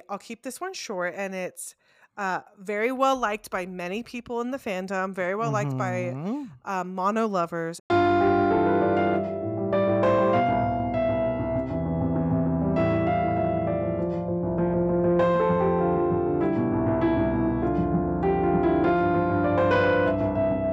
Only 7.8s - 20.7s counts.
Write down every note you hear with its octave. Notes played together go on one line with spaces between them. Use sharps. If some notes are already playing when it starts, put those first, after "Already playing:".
G2 F4
G3
G2 G4
G2
E3 A4
G3 B4
G2 D5
G3 F5
G3 E5
G3
A2
G3
G3 D5
A2
A2 C5
G3
B2 F5
C2
C2
B2
B2 E5
C2
B2
C2
C3
E2
E2
C3
E2
C3
E2
G3
A2 E5
A2
A2 F5
A2
F3 E5
F3
F3 D5
F3
F3
F3
F3
C2
F3
F3
F3
F3
F3 C5
F3
A4
F2
F3 G4
D3 F4
F3
F2
D3
G3 E4
B2
C2
C2
C2 E4
C2
B2
C2
D3 F4
F2
F2
F3
F3 G4
D3 F4
F2
E4
D3
F3 F4
G2
F3
G2
G2 D5
G2 C5
G2 B4
C5
G2
C2 E5
C2
C3 E5
C3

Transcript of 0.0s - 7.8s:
I'll keep this one short and it's uh, very well liked by many people in the fandom, very well liked by Mhm. uh, mono lovers,